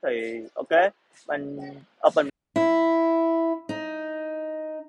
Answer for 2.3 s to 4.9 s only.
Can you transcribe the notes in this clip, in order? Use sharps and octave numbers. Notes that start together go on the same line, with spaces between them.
E4
D#4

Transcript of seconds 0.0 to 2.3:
thì ok mình open